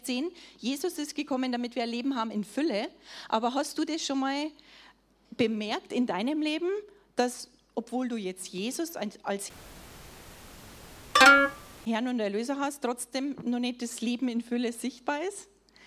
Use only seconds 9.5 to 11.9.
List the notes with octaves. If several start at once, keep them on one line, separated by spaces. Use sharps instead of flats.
D5
C4
C#4